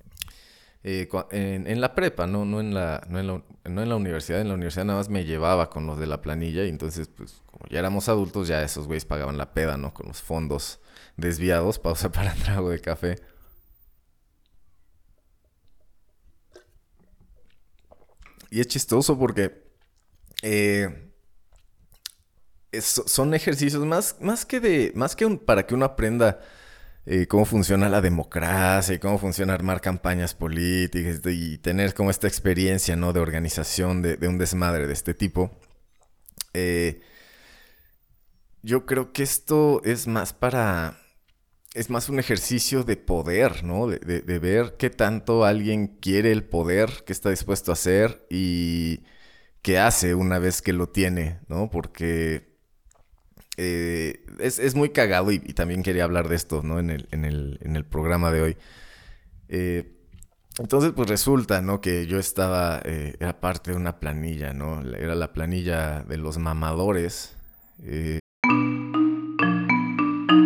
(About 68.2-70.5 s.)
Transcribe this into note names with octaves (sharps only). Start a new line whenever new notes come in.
B3
B2 D4
D#4
A#2 F3 D4
B3
D4
F3 D#4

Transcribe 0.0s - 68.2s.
eh, en, la prepa, ¿no? No, en la, no, en la, no en la universidad. En la universidad nada más me llevaba con los de la planilla y entonces, pues, como ya éramos adultos, ya esos güeyes pagaban la peda, ¿no? Con los fondos desviados, pausa para trago de café. Y es chistoso porque eh, son ejercicios más, más que de. Más que para que uno aprenda eh, cómo funciona la democracia y cómo funciona armar campañas políticas y tener como esta experiencia, ¿no? De organización de, un desmadre de este tipo. Eh, yo creo que esto es más para es más un ejercicio de poder, ¿no? De, ver qué tanto alguien quiere el poder, qué está dispuesto a hacer y qué hace una vez que lo tiene, ¿no? Porque eh, es, muy cagado y, también quería hablar de esto, ¿no? En el, en el, programa de hoy. Eh, entonces, pues resulta, ¿no? Que yo estaba, eh, era parte de una planilla, ¿no? Era la planilla de los mamadores.